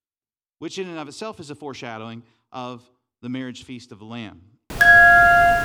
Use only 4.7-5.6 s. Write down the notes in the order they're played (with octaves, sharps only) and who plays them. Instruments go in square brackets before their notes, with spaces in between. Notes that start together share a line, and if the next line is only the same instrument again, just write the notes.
[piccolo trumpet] F5 [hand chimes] G#6